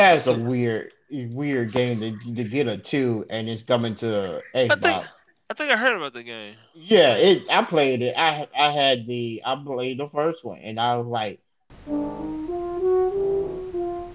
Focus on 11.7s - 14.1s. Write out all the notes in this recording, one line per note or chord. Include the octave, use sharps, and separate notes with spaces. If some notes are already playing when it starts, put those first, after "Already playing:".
G#2 D#3 D4
D#4
F4
F#4
F2 C#3 E3 G4
F#4
F4